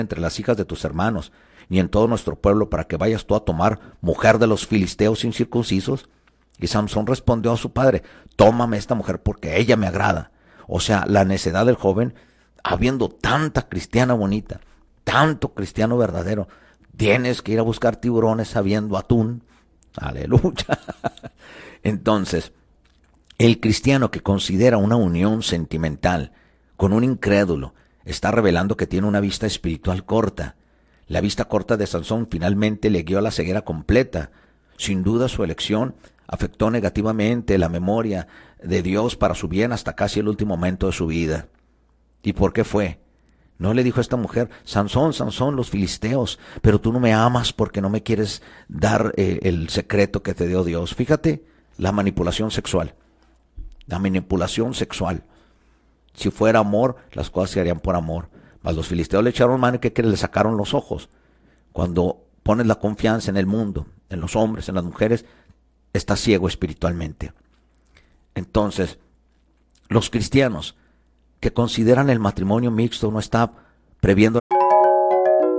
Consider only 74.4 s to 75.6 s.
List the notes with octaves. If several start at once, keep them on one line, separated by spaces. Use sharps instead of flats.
F#4 C#5 G#5
B5
D#5 G#5
F#4 C#5
F#4 C#5 F#5
D#5
D#4 F#4 B4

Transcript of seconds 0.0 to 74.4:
entre las hijas de tus hermanos, ni en todo nuestro pueblo para que vayas tú a tomar mujer de los filisteos incircuncisos. Y Samson respondió a su padre, tómame esta mujer porque ella me agrada. O sea, la necedad del joven, habiendo tanta cristiana bonita, tanto cristiano verdadero, tienes que ir a buscar tiburones sabiendo atún. Aleluya. Entonces, el cristiano que considera una unión sentimental con un incrédulo está revelando que tiene una vista espiritual corta. La vista corta de Sansón finalmente le guió a la ceguera completa. Sin duda su elección afectó negativamente la memoria de Dios para su bien hasta casi el último momento de su vida. ¿Y por qué fue? No le dijo a esta mujer, Sansón, Sansón, los filisteos, pero tú no me amas porque no me quieres dar eh, el secreto que te dio Dios. Fíjate la manipulación sexual la manipulación sexual. Si fuera amor, las cosas se harían por amor. Mas los filisteos le echaron mano y que le sacaron los ojos. Cuando pones la confianza en el mundo, en los hombres, en las mujeres, estás ciego espiritualmente. Entonces, los cristianos que consideran el matrimonio mixto no está previendo